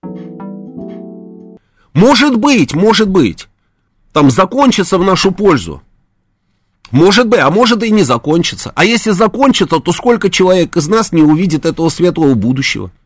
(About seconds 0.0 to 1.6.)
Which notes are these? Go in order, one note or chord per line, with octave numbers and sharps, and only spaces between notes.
E3 F#3 B3 D#4 A4
G3
C4
F#3 A3 B3 E4 G4
C4